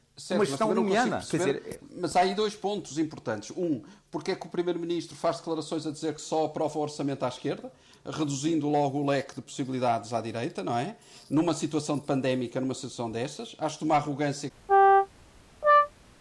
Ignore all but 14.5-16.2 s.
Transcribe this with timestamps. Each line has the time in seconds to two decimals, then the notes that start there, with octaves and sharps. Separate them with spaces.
14.70 G4
15.65 D5